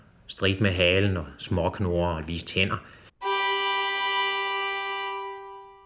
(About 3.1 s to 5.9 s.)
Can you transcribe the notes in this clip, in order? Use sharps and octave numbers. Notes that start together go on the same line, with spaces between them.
G4 B5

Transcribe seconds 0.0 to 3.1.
strid med halen og småknurrer og vise tænder.